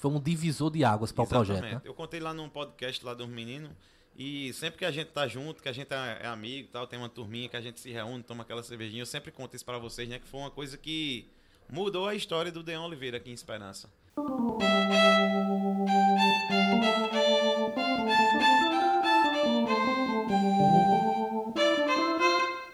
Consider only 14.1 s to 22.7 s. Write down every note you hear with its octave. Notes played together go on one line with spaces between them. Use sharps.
D4
C4
A#3
A3
G3 E5
E5
G5
A5
G3 F5
A#3
A3 E5
D5
C4 F5
A3
A5
A3
D4
C4 A5
E4
G5
F4
E4 A5
D4
D5
A#3
A3 C5
C4
A3
G3 G5
D3
E3
F3
G3
A3
E4 D5
D4
C5
E4
F4 C5